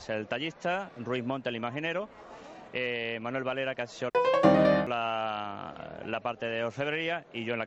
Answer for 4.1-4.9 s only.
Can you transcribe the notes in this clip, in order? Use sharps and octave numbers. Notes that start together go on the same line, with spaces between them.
B4
C5
C#5
D#2 D#3 G3 C4 D5
D#5
D5